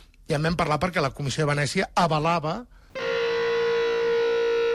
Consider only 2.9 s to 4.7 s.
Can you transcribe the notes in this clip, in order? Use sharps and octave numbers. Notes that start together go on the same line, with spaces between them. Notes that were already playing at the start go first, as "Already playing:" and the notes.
A#4 C5